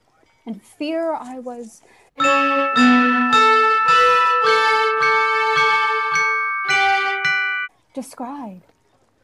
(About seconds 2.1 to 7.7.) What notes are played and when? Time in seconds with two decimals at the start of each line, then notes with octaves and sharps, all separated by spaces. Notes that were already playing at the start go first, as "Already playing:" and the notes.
2.20 C#4 E6 A6 E7
2.76 B3 E6 A6 E7
3.33 A4 E6 A6 E7
3.88 B4 E6 A6 E7
4.44 A4 D6 G6 C#7
5.01 A4 D6 G6 C#7
5.56 D6 G6 C#7
6.12 D6 G6 C#7
6.68 G4 F#6 B6 D7 F#7
7.25 F#6 B6 D7 F#7